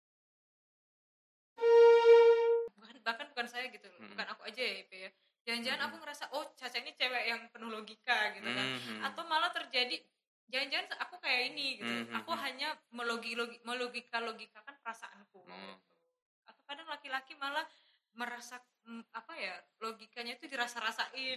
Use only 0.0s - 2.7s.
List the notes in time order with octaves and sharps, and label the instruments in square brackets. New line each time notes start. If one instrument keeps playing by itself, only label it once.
[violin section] A#4